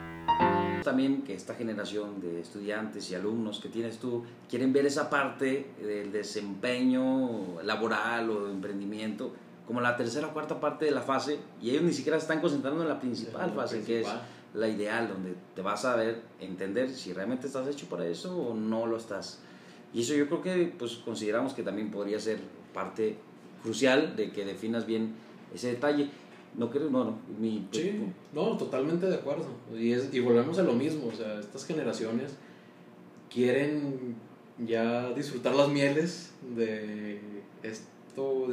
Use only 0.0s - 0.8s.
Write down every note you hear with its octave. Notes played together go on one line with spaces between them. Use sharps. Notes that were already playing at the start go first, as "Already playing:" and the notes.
Already playing: E2
A#5
G2 F3 A5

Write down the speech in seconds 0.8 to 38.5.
también que esta generación de estudiantes y alumnos que tienes tú quieren ver esa parte del desempeño laboral o de emprendimiento como la tercera o cuarta parte de la fase y ellos ni siquiera están concentrando en la principal fase, que es la ideal, donde te vas a ver, entender si realmente estás hecho para eso o no lo estás. Y eso yo creo que pues consideramos que también podría ser parte crucial de que definas bien ese detalle. ¿No crees? No, no. Mi, pues, sí, no, totalmente de acuerdo. Y, es, y volvemos a lo mismo, o sea, estas generaciones quieren ya disfrutar las mieles de de